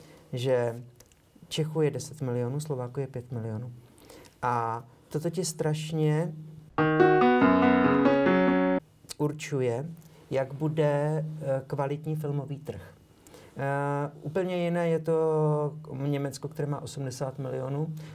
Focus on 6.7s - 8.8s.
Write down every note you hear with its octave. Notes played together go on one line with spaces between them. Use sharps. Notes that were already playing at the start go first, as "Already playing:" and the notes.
D#3
F#4
B3
F#2
B3
C#3
C#4
F#3
C#4